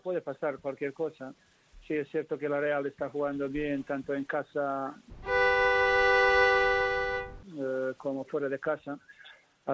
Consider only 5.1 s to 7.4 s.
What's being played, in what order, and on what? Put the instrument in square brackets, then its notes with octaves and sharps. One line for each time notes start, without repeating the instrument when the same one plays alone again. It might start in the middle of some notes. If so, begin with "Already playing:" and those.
[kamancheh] G4 B4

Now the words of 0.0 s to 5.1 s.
puede pasar cualquier cosa. Sí es cierto que la Real está jugando bien tanto en casa